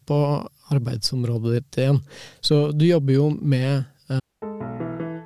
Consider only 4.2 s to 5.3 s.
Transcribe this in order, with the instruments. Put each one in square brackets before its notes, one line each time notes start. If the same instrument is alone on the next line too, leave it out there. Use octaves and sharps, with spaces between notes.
[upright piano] G#3 A4
B1
E3
E3